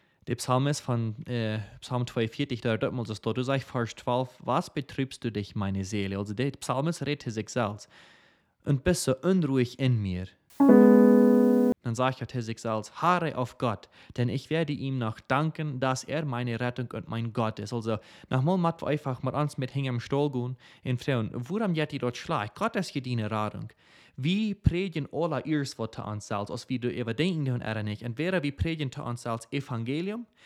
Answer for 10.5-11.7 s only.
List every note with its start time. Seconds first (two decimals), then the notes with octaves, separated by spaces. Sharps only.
10.60 C#4
10.69 G#3 B3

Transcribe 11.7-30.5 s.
Dann sagt er selbst, harre auf Gott, denn ich werde ihm noch danken, dass er meine Rettung und mein Gott ist. Also, nochmal mal einfach mit uns mit hinterm Stuhl gehen in Frauen, worum jet die dort schleicht? Gott ist gedient Rettung. Vi predigen alla ears vad till ansals, os vi du överdenken är det nicht. Entweder vi predigen till ansals evangelium,